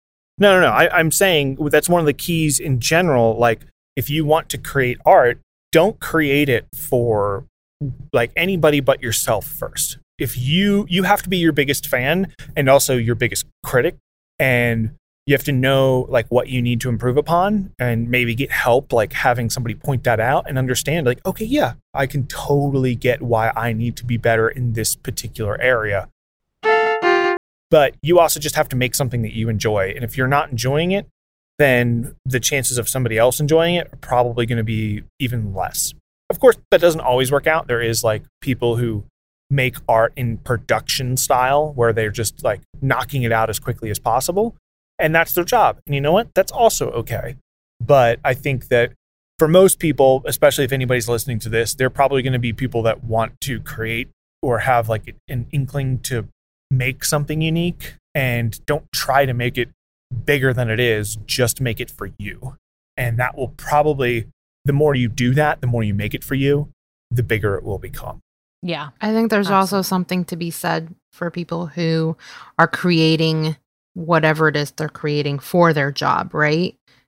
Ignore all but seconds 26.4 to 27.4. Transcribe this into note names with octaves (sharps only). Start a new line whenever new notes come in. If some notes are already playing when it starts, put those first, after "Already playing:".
A4 F5
F4 G4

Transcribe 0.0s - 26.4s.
No, no, no. I, I'm saying that's one of the keys in general. Like, if you want to create art, don't create it for like anybody but yourself first. If you you have to be your biggest fan and also your biggest critic, and you have to know like what you need to improve upon, and maybe get help, like having somebody point that out and understand, like, okay, yeah, I can totally get why I need to be better in this particular area.